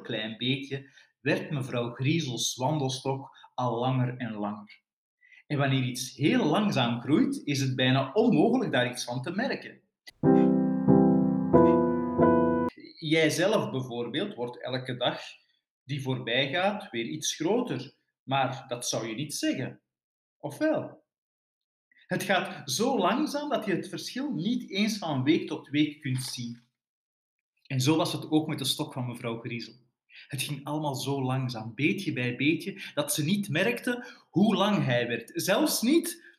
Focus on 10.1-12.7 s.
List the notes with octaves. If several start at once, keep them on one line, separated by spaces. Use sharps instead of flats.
E3 G3 C4
E3 G3 C4
F3 B3 E4 B4
F3 B3 E4 B4